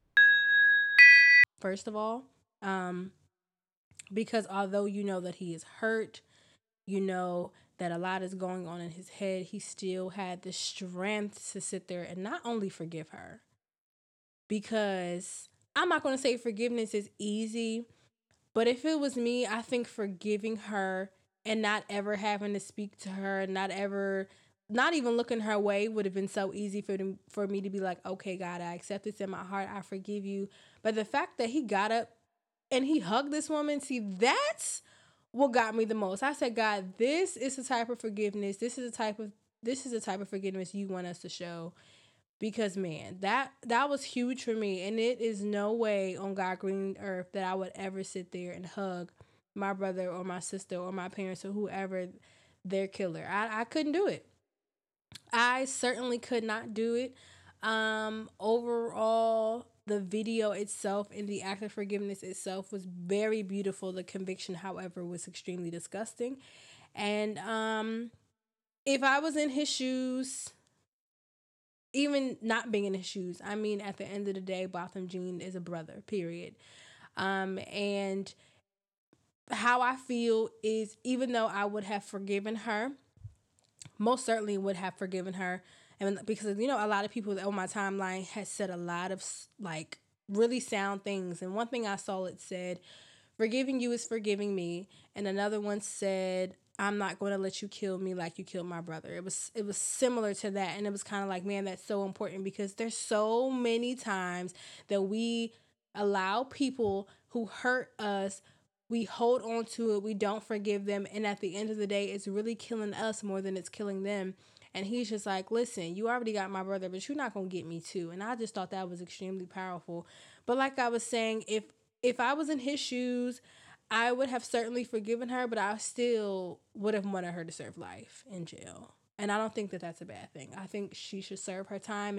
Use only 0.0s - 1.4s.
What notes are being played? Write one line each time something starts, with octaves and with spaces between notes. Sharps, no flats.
G#6
B6 D#7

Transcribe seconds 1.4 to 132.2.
first of all. Um because although you know that he is hurt, you know that a lot is going on in his head, he still had the strength to sit there and not only forgive her. Because I'm not going to say forgiveness is easy, but if it was me, I think forgiving her and not ever having to speak to her, not ever not even looking her way would have been so easy for them, for me to be like, okay, God, I accept this in my heart. I forgive you. But the fact that he got up and he hugged this woman, see, that's what got me the most. I said, God, this is the type of forgiveness. This is the type of this is the type of forgiveness you want us to show. Because man, that that was huge for me. And it is no way on God green earth that I would ever sit there and hug my brother or my sister or my parents or whoever their killer. I, I couldn't do it. I certainly could not do it. Um, overall, the video itself and the act of forgiveness itself was very beautiful. The conviction, however, was extremely disgusting. And um, if I was in his shoes, even not being in his shoes, I mean, at the end of the day, Botham Jean is a brother, period. Um, and how I feel is even though I would have forgiven her, most certainly would have forgiven her. And because, you know, a lot of people on my timeline has said a lot of like really sound things. And one thing I saw it said, forgiving you is forgiving me. And another one said, I'm not going to let you kill me like you killed my brother. It was it was similar to that and it was kind of like man that's so important because there's so many times that we allow people who hurt us we hold on to it, we don't forgive them, and at the end of the day, it's really killing us more than it's killing them. And he's just like, listen, you already got my brother, but you're not gonna get me too. And I just thought that was extremely powerful. But like I was saying, if if I was in his shoes, I would have certainly forgiven her, but I still would have wanted her to serve life in jail. And I don't think that that's a bad thing. I think she should serve her time.